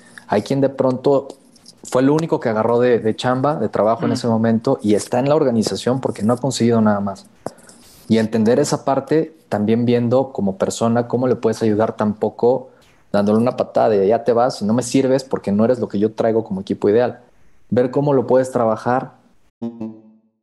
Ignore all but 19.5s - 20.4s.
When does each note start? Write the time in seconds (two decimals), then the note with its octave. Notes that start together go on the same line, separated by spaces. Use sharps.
19.62 A#2
19.80 A2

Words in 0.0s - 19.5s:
Hay quien de pronto fue el único que agarró de, chamba, de trabajo en ese momento y está en la organización porque no ha conseguido nada más. Y entender esa parte, también viendo como persona cómo le puedes ayudar tampoco dándole una patada de ya te vas y no me sirves porque no eres lo que yo traigo como equipo ideal. Ver cómo lo puedes trabajar